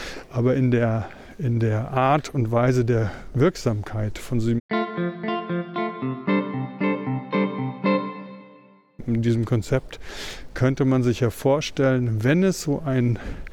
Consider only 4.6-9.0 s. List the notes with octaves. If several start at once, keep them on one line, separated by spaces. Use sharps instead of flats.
A3 F4
F3
A3 F4
F3
A3 F4
C3
G3 D4 A4 C5
C3
G3 D4 A4 C5
C3
G3 D4 A4 C5
C3
G3 D4 A4 C5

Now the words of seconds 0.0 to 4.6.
aber in der, in der Art und Weise der Wirksamkeit von